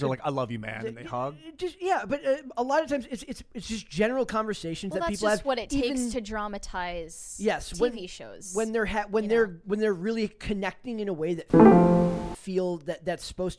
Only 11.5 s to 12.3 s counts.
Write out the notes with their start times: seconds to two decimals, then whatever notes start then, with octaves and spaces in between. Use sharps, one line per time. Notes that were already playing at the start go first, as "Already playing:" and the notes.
11.54 E3
11.59 A3
11.65 G4
11.71 F3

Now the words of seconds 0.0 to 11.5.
are like, "I love you, man," and they hug. Just yeah, but uh, a lot of times it's it's it's just general conversations well, that that's people just have. what it takes even- to dramatize yes TV when, shows. when they're ha- when they're know? when they're really connecting in a way that